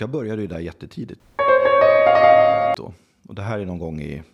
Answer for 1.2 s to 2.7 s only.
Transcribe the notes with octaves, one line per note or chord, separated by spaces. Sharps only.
C#5
C5
C#5
D#5
F5
D#5
F5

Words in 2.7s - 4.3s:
då. Och det här är någon gång i